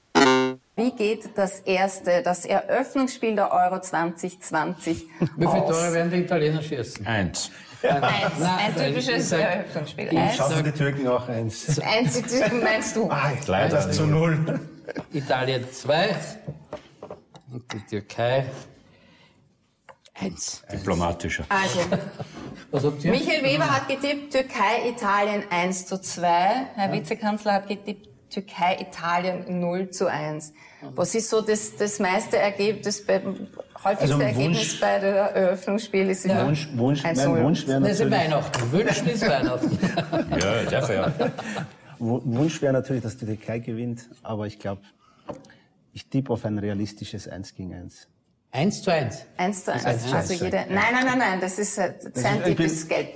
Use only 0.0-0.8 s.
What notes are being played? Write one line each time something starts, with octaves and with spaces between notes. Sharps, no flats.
E2
C#3
C3